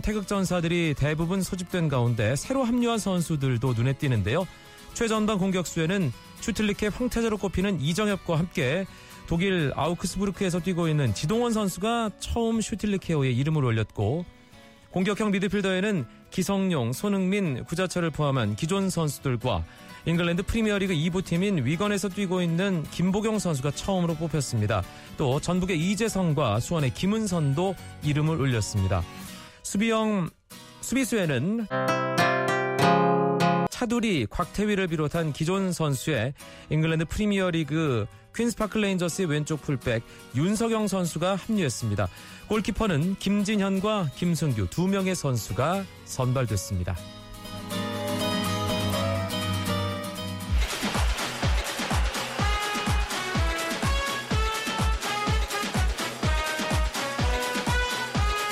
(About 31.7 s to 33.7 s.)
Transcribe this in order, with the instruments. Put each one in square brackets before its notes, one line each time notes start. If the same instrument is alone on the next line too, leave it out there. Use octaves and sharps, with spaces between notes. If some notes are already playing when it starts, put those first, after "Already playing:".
Already playing: [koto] C3 G3 C4
E4
C3 G3 F4
G4
C#3 F3 G#3
C#3 F3 G#3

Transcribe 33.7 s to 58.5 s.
차두리, 곽태휘를 비롯한 기존 선수의 잉글랜드 프리미어리그 퀸스파크 레인저스의 왼쪽 풀백 윤석영 선수가 합류했습니다. 골키퍼는 김진현과 김승규 두 명의 선수가 선발됐습니다.